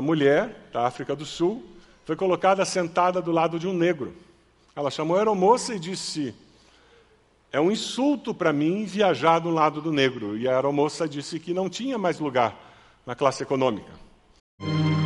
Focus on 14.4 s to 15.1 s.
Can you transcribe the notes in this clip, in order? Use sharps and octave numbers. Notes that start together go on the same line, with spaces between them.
G2 D#3 C6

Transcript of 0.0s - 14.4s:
mulher da África do Sul foi colocada sentada do lado de um negro. Ela chamou a aeromoça e disse: É um insulto para mim viajar do lado do negro. E a aeromoça disse que não tinha mais lugar na classe econômica.